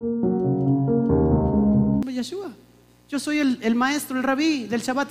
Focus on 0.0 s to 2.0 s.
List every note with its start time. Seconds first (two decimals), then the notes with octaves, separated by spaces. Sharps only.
0.01 A#3
0.23 F#3
0.44 C#3
0.66 C#3
0.88 A#3
1.09 D#2
1.31 C#2
1.53 G#3
1.74 C#2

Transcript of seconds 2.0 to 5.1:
Yeshua. Yo soy el, maestro, el rabí del Shabbat.